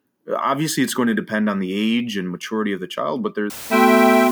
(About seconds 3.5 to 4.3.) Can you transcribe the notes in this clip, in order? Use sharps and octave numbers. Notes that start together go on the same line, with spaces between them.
A3 B3 F#4 E5 G5 C6